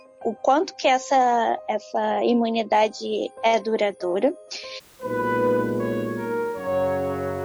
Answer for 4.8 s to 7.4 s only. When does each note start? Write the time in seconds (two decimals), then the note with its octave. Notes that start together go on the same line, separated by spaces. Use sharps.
5.01 B1 A#2 G#3 D#4 B4
5.79 C#5
6.17 A#4
6.55 F#2 C#3 F#3 C#5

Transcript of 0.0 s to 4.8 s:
o quanto que essa, essa imunidade é duradoura.